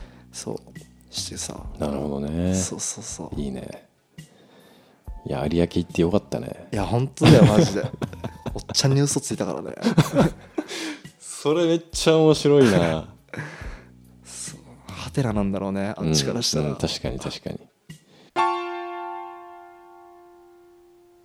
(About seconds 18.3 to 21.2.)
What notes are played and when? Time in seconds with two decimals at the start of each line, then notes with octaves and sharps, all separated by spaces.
18.36 F4 F5 G5 A5 C#6